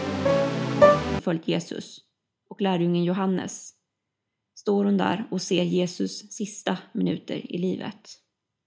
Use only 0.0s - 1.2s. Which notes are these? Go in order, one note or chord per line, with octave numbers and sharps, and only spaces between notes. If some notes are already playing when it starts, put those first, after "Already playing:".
Already playing: F#2 D3 G3 C4
C3 E3 A3 C#4 C#5
D#2 D3 G3 B3 D5